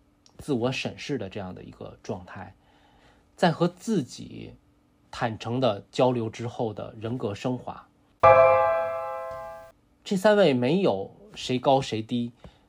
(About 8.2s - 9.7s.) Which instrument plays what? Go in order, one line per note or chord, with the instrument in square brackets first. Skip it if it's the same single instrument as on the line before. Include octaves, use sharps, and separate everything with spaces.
[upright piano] C5 E5 G#5 D6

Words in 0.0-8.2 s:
自我审视的这样的一个状态，在和自己坦诚的交流之后的人格升华。